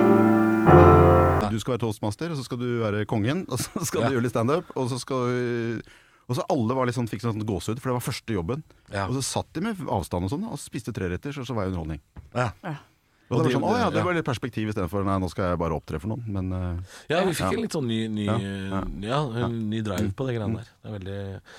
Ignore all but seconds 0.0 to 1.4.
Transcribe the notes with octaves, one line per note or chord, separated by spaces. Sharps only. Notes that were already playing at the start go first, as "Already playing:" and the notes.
Already playing: A2 G3 D4 F4
F1 F2 D3 F3